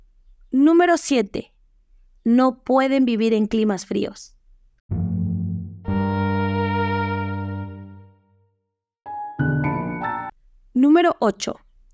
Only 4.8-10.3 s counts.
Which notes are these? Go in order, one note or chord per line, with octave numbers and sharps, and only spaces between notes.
G2 E3 F3 A3
G2 A#4
G#5
E2 B2 D3 F#6
A#1 A5 B5 C#7 D7
G5 A5 A#5 E6 A6